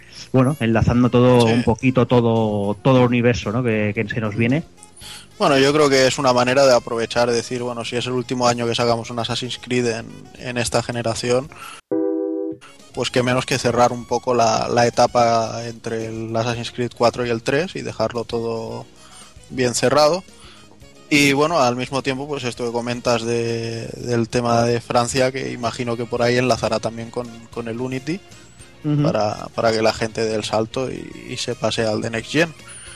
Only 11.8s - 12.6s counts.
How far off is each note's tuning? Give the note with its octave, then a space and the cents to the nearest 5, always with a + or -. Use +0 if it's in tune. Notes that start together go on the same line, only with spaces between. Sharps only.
E4 -45 G4 +0 B4 +0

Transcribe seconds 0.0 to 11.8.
Bueno, enlazando todo Sí. un poquito, todo, todo el universo ¿no? que, que se nos viene. Bueno, yo creo que es una manera de aprovechar, decir, bueno, si es el último año que sacamos un Assassin's Creed en, en esta generación,